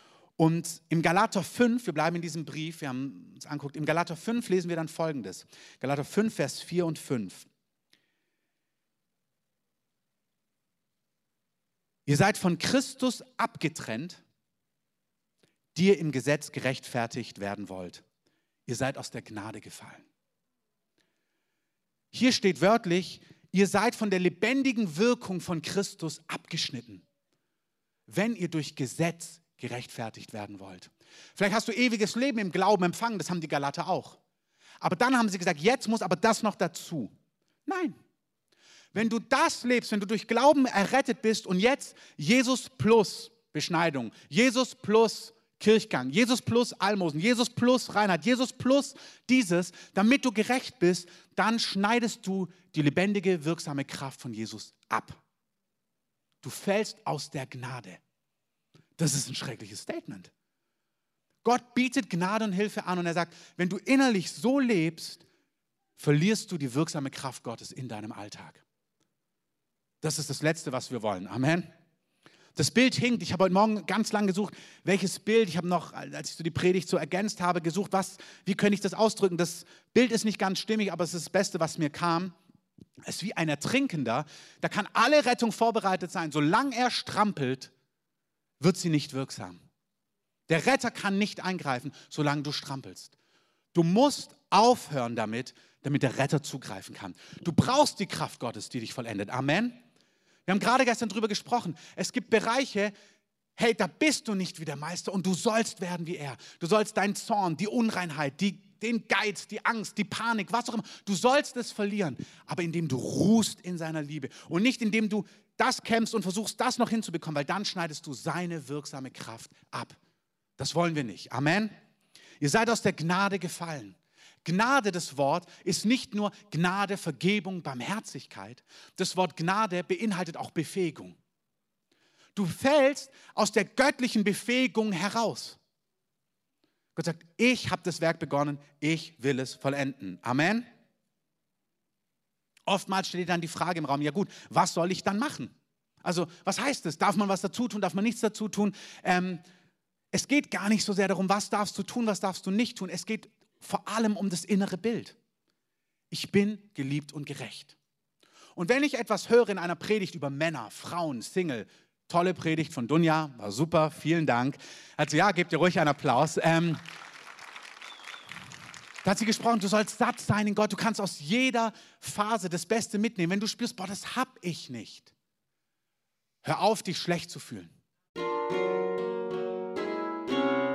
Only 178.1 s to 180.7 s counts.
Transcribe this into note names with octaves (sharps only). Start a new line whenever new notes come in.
D4 F4 A#4
F#3 F4 A#4
A#3
F#3 A#3
G#3 E4 G#4
C3 B3 C#4 C#5